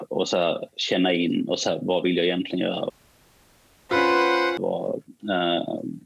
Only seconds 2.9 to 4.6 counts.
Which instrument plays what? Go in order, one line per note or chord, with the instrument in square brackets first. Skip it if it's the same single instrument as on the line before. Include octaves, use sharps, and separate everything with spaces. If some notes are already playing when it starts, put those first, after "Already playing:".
[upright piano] C#4 F4 [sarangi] B4 [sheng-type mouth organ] C5 F#5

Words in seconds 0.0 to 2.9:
och så här, känna in och så här, vad vill jag egentligen göra?